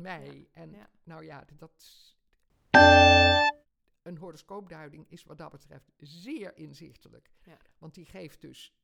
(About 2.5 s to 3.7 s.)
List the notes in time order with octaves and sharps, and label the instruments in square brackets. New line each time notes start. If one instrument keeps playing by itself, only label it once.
[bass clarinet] F2 [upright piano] D4 [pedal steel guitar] G5 [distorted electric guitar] A5